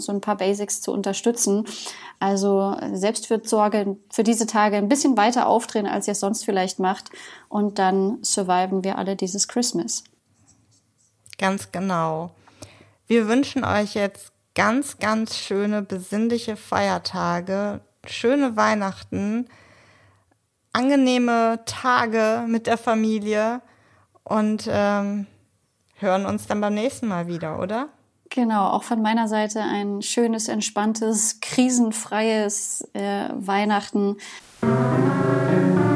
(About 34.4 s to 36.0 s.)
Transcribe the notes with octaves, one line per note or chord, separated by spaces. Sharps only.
C3 A#3
B3
D#3 F#3 C4
C#4
C3
D#3 F#3
A#2 D4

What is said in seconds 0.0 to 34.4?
so ein paar Basics zu unterstützen. Also Selbstfürsorge für diese Tage ein bisschen weiter aufdrehen, als ihr es sonst vielleicht macht und dann surviven wir alle dieses Christmas. Ganz genau. Wir wünschen euch jetzt ganz, ganz schöne, besinnliche Feiertage, schöne Weihnachten, angenehme Tage mit der Familie und ähm, hören uns dann beim nächsten Mal wieder, oder? Genau, auch von meiner Seite ein schönes, entspanntes, krisenfreies äh, Weihnachten.